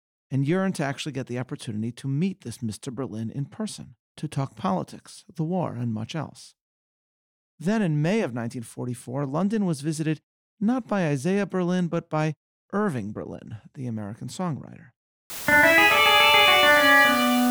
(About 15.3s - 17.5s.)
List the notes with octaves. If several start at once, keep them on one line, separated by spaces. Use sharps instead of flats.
D4
E4 E5
G#4
A4 D5
G#4
A4
G#4
F#4
D4
C#4
B3